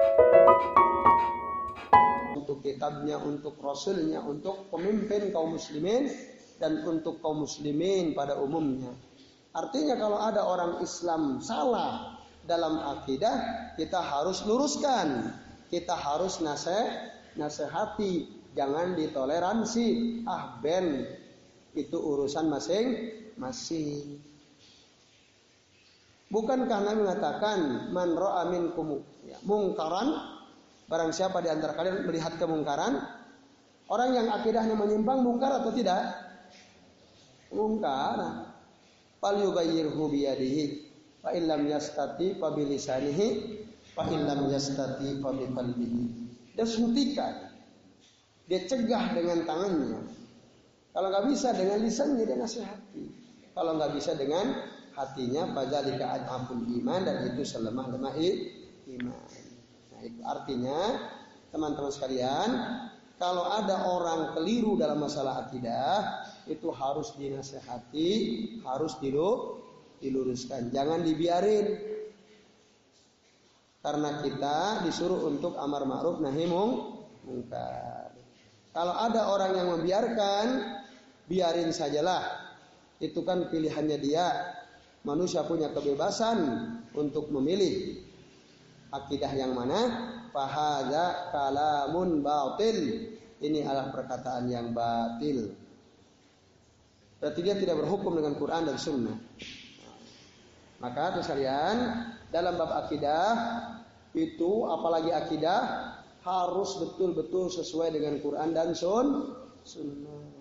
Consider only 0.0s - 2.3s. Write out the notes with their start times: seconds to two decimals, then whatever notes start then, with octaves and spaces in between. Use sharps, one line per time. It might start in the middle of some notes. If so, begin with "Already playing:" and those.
Already playing: C#5 E5
0.18 B4 D#5
0.33 C#5 E5
0.47 B5 D#6
0.76 A#5 C#6
1.05 A#5 C#6
1.93 G#5 B5